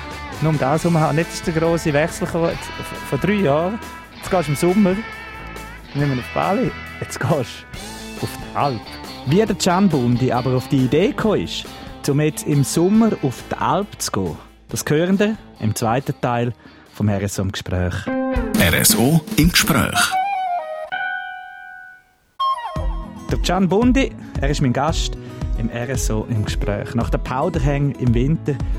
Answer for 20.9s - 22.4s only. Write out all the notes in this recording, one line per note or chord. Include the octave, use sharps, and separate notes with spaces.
F#5 G5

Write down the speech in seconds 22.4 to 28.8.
Der Can Bundi, er ist mein Gast im RSO im Gespräch. Nach der Powderhang im Winter